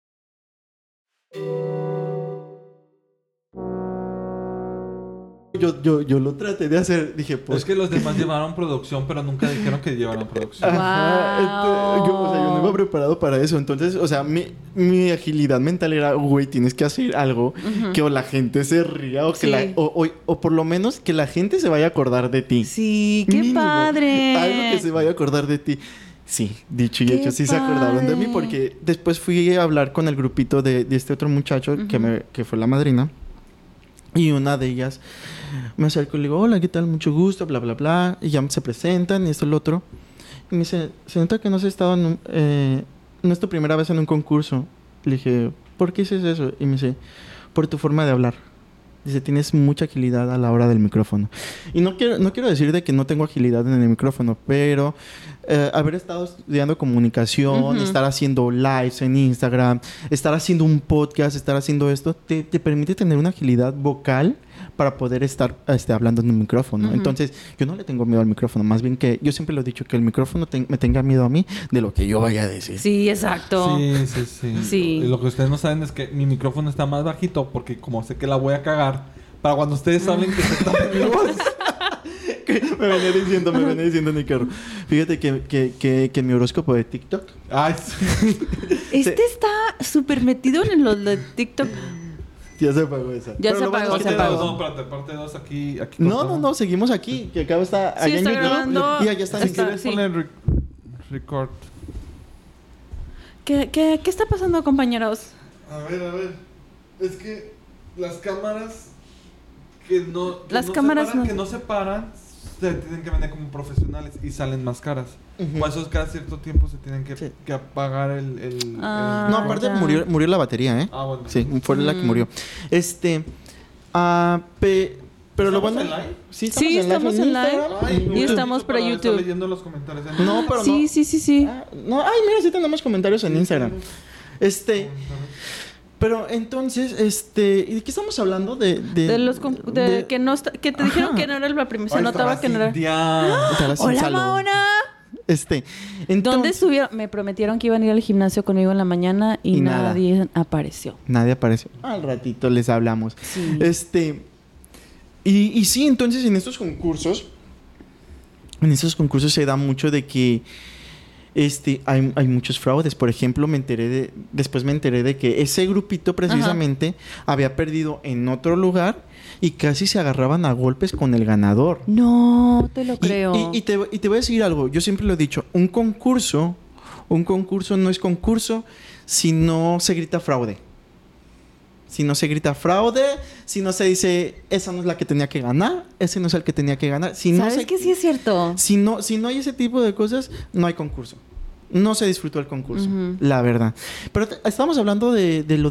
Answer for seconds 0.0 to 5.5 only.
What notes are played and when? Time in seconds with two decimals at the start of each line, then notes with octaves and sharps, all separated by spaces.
1.34 D#3 F#3 G4 B4
3.54 B1 F#3 A#3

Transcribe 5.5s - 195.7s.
yo, yo, yo lo traté de hacer. Dije, pues... es que los demás llevaron producción, pero nunca dijeron que llevaron producción. Ajá, Wow. ente- yo, o sea, yo no iba preparado para eso. Entonces, o sea, mi, mi agilidad mental era, güey, tienes que hacer algo que o la gente se ría o que Sí. la, o, o- o por lo menos que la gente se vaya a acordar de ti. Sí, qué Mínimo, padre. Algo que se vaya a acordar de ti. Sí, dicho y hecho, sí se acordaron de mí padre. porque después fui a hablar con el grupito de, de este otro muchacho que, me, que fue la madrina. Y una de ellas me acercó y le digo, hola, ¿qué tal? Mucho gusto, bla, bla, bla. Y ya se presentan y esto y lo otro. Y me dice, se nota que no has estado en un, eh, no es tu primera vez en un concurso. Le dije, ¿por qué dices eso? Y me dice, por tu forma de hablar. Dice, tienes mucha agilidad a la hora del micrófono. Y no quiero, no quiero decir de que no tengo agilidad en el micrófono, pero eh, haber estado estudiando comunicación, Ujú. estar haciendo lives en Instagram, estar haciendo un podcast, estar haciendo esto, te, te permite tener una agilidad vocal para poder estar este, hablando en un micrófono. Entonces, yo no le tengo miedo al micrófono, más bien que yo siempre lo he dicho, que el micrófono te- me tenga miedo a mí de lo que yo vaya a decir. Sí, exacto. Sí, sí, sí, lo que ustedes no saben es que mi micrófono está más bajito porque como sé que la voy a cagar, para cuando ustedes hablen que se tape mi voz. me venía diciendo, me venía diciendo en el carro. Fíjate que, que, que, que en mi horóscopo de TikTok Ay, sí. Este está súper metido en lo de TikTok. ya se apagó esa. Ya Pero se bueno apagó, es se apagó. dos, no, espérate, parte dos aquí, aquí No, no, no, seguimos aquí. Que acá está. Sí, allá en está YouTube. grabando. Y allá está. Si quieres sí. ponle rec- record. ¿Qué, qué, qué está pasando, compañeros? A ver, a ver. Es que las cámaras que no. que Las no cámaras separan, no. que no se se tienen que vender como profesionales y salen más caras. Ujú. Por eso es cada cierto tiempo se tienen que, Sí. que apagar el. el- Ah, el- No, aparte murió, murió la batería, ¿eh? Ah, bueno. Sí, fue la que Mm. murió. Este. Ah, pe- pero lo ¿Estamos bueno. en live? Sí, Sí, estamos en live. Ay, Y estamos para YouTube. leyendo los comentarios. No, pero sí, no. sí, sí, sí. Ah, no, ay, mira, sí tenemos comentarios en Instagram. Este. Pero entonces, este. ¿Y de qué estamos hablando? De. De, De los de, de- que no está- que te dijeron que no era la primera. Se notaba que no era. Sin Hola. Maona. Este. ¿Dónde Entonces, estuvieron? Me prometieron que iban a ir al gimnasio conmigo en la mañana y, Y nada. nadie apareció. Nadie apareció. Al ratito les hablamos. Sí. Este. Y, y sí, entonces en estos concursos. En estos concursos se da mucho de que. Este, hay, hay muchos fraudes. Por ejemplo, me enteré de. Después me enteré de que ese grupito precisamente había perdido en otro lugar y casi se agarraban a golpes con el ganador. No, te lo Y- creo. Y, y te, y te voy a decir algo, yo siempre lo he dicho, un concurso, un concurso no es concurso si no se grita fraude. Si no se grita fraude, si no se dice, esa no es la que tenía que ganar, ese no es el que tenía que ganar. Si no ¿Sabes se- que sí es cierto? si no, si no hay ese tipo de cosas, no hay concurso. No se disfrutó el concurso, la verdad. Pero estamos hablando de, de lo